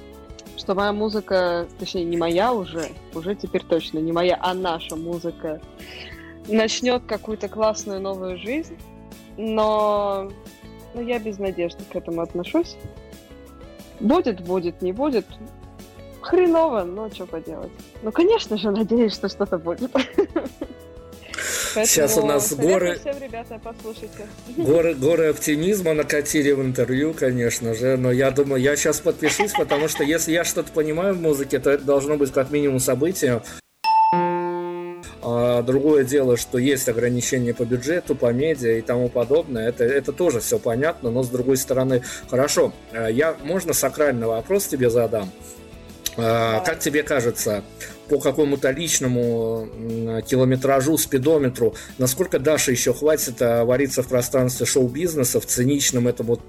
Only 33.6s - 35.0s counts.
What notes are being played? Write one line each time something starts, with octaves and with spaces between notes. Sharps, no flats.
A5
F3